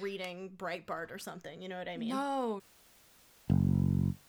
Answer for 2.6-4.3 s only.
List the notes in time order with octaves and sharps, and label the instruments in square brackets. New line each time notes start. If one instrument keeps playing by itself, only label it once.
[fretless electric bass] F#1